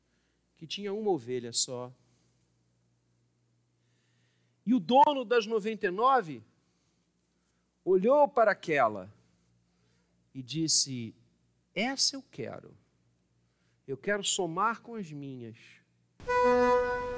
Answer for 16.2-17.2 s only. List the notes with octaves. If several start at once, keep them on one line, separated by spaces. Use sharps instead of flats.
B4
B3
B4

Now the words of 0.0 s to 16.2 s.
que tinha uma ovelha só. E o dono das 99 olhou para aquela e disse: Essa eu quero, eu quero somar com as minhas.